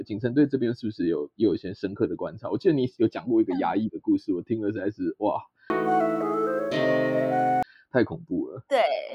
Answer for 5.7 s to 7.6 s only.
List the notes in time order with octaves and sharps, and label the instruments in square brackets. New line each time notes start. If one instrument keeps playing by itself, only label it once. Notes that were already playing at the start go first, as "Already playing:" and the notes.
Already playing: [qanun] E3 A3 D#4 F#4
[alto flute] F#5
E5
G#4
A4
C5
C#5
[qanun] C3 D#3 A3 [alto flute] D#5
[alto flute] D#5
E5
F#5